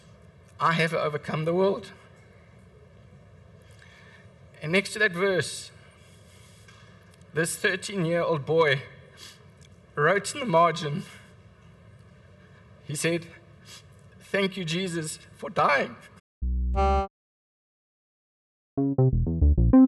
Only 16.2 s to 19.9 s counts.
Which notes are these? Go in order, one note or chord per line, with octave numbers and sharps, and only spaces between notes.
B1
C#2 G3
C#3
C3
E1
E2
D2
A#1
C4